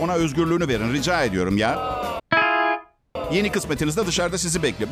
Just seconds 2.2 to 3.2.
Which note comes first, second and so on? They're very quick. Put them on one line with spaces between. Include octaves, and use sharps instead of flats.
E4 G#4 F4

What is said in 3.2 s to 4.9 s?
Yeni kısmetiniz de dışarıda sizi bekliyor.